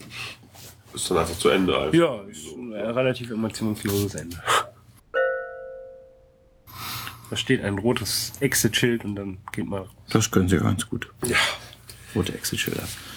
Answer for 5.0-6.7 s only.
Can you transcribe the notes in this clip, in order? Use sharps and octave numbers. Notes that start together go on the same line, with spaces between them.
A#4 C5 E5 F5